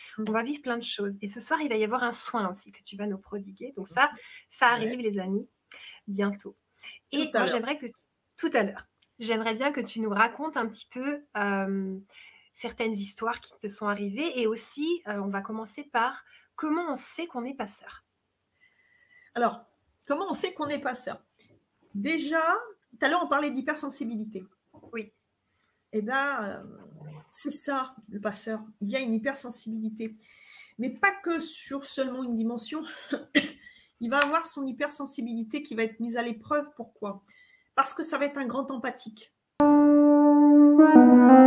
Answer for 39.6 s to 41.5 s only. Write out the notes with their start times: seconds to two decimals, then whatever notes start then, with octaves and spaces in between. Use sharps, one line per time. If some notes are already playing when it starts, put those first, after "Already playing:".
Already playing: D4
40.78 D#4
40.95 B3
41.11 B3
41.29 C4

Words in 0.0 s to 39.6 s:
Mmh. On va vivre plein de choses. Et ce soir, il va y avoir un soin aussi que tu vas nous prodiguer. Donc ça, ça arrive, les amis, bientôt. Et moi, j'aimerais que tout à l'heure, j'aimerais bien que tu nous racontes un petit peu euh, certaines histoires qui te sont arrivées et aussi, euh, on va commencer par comment on sait qu'on est passeur. Alors, comment on sait qu'on est passeur Déjà, tout à l'heure, on parlait d'hypersensibilité. Oui. Eh bien, euh, c'est ça, le passeur. Il y a une hypersensibilité. Mais pas que sur seulement une dimension. Il va avoir son hypersensibilité qui va être mise à l'épreuve. Pourquoi? Parce que ça va être un grand empathique,